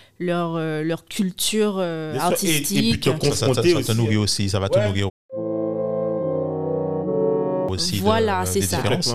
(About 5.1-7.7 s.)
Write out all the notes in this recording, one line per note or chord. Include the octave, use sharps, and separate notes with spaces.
A2 E3 C5
C5
F#2 D#3 F#3
B4
D#2 C#3 F#3 A4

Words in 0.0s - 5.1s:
leur, euh, leur culture euh, sûr, et- et artistique. puis te Ça, ça, ça, confronter ça te nourrit euh, aussi, ça va te nourrir